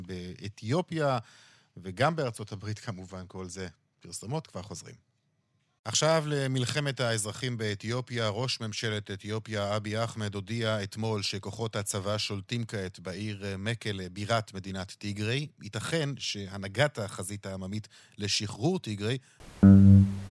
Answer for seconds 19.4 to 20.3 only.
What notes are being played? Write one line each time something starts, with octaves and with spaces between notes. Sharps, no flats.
G2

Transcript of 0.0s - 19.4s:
באתיופיה וגם בארצות הברית כמובן, כל זה פרסומות, כבר חוזרים. עכשיו למלחמת האזרחים באתיופיה. ראש ממשלת אתיופיה, אבי אחמד, הודיע אתמול שכוחות הצבא שולטים כעת בעיר מקלה, בירת מדינת טיגרי. ייתכן שהנהגת החזית העממית לשחרור טיגרי